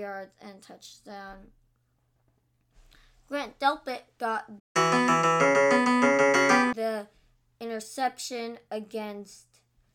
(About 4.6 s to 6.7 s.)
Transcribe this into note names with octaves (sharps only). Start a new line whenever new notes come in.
E3 F#4
B3
E3
E3
C#3
C#3
B3
B3
C#3
C#3
C#3 F#4
B3 G4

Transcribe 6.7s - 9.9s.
the interception against